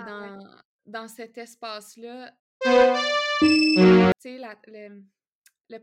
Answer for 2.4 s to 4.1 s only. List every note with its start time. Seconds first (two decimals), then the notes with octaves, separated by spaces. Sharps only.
2.61 B3 C5
2.93 D5
3.42 D#4 E7
3.75 F#3 A#3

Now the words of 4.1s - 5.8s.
Tu sais, le